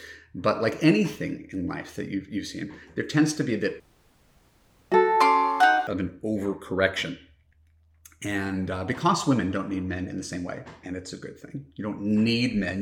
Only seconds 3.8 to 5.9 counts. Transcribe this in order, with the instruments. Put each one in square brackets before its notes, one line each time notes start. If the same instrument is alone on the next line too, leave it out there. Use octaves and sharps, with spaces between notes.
[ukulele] F#4 A4
[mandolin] C#4 C6 D6
D#4 F#5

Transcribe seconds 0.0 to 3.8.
But like anything in life that you've, you've seen, there tends to be a bit